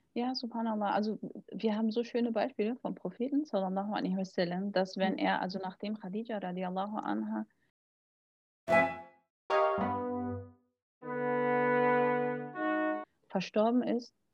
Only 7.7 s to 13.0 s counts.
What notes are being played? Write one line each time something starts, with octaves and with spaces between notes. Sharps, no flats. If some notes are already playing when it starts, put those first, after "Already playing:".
F2 F3 E5 G#5
G4 A#4 C#5 D#5 F5
G2 B3
D3 B3
G#3 D#4 F#4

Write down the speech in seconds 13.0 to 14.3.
verstorben ist,